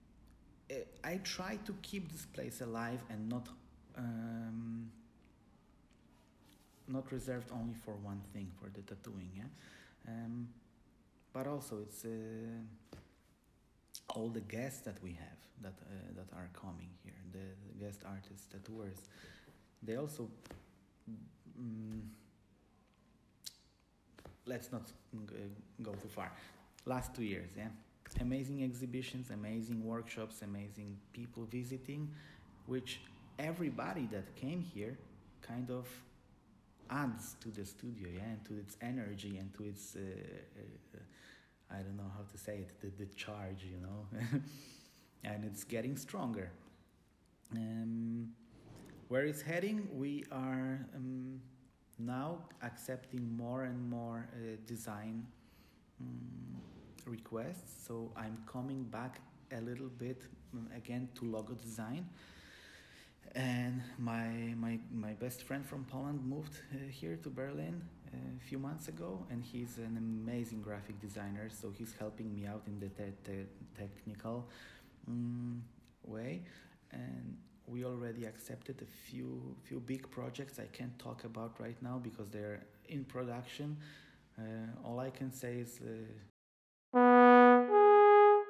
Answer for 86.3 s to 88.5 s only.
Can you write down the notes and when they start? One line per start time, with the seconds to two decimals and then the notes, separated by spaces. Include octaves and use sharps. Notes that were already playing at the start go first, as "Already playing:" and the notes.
86.95 B3
87.70 G#4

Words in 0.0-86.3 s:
I try to keep this place alive and not um, not reserved only for one thing for the tattooing yeah um, but also it's uh, all the guests that we have that uh, that are coming here the, the guest artists tattooers they also mm, let's not go too far. Last two years yeah? Amazing exhibitions amazing workshops amazing people visiting which everybody that came here kind of adds to the studio yeah and to its energy and to its uh, uh, I don't know how to say it the, the charge you know? And it's getting stronger. Um, where it's heading we are um, now accepting more and more uh, design um, requests. So I'm coming back a little bit um, again to logo design. And my my my best friend from Poland moved uh, here to Berlin a few months ago, and he's an amazing graphic designer. So he's helping me out in the te- te- technical um, way, and we already accepted a few few big projects. I can't talk about right now because they're in production. Uh, all I can say is uh,